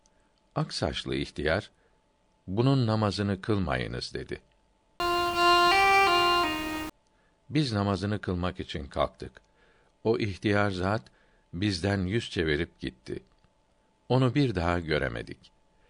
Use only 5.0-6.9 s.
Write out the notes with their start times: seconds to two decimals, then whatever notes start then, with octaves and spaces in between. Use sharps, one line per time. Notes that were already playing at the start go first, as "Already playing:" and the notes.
Already playing: F4
5.34 F4
5.72 G4
6.07 F4
6.44 D#4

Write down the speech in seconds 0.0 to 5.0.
Aksaçlı ihtiyar bunun namazını kılmayınız dedi.